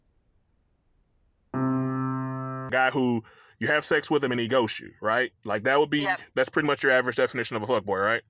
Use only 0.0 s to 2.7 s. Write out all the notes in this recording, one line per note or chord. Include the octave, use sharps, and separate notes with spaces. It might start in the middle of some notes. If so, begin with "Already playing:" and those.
C3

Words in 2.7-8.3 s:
guy who you have sex with him and he ghosts you, right? Like that would be Yep. that's pretty much your average definition of a fuck boy, right?